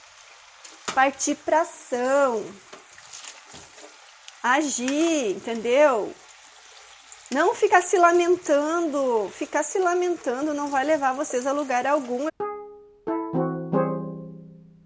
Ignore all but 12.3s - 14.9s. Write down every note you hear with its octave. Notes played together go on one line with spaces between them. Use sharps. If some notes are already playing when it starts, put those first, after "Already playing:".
G#4
E4 A4
E3 C4 F#4
E3 G3 C4 G#4 C5 C#5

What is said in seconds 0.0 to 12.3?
Partir para ação. Agir, entendeu? Não ficar se lamentando, ficar se lamentando não vai levar vocês a lugar algum.